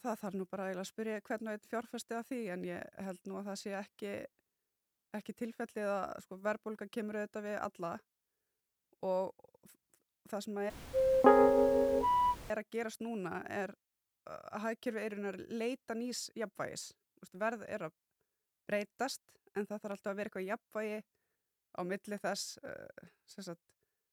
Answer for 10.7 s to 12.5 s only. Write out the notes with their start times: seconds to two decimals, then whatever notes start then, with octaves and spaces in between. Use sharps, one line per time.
10.94 C5
11.24 C4 G#4 A#4 C#5
12.02 B5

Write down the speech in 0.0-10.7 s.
það þarf nú bara að spyrja hvernig eitt fjárfæsti að því en ég held nú að það sé ekki, ekki tilfellið að sko, verðbólka kemur auðvitað við alla og það sem að